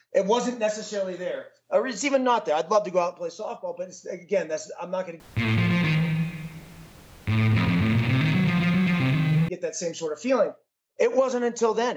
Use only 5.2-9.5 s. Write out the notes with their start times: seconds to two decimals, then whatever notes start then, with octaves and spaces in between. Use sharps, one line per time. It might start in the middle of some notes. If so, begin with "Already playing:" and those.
5.37 A#2
5.44 A2
5.57 F3
5.71 F3
5.84 D#3
7.28 A2
7.55 F2
7.68 F2
7.82 A2
7.95 A#2
8.08 C3
8.21 D#3
8.34 F#3
8.47 F3
8.61 F3
8.74 F#3
8.87 F3
9.00 C3
9.14 D#3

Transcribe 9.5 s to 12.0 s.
get that same sort of feeling. It wasn't until then.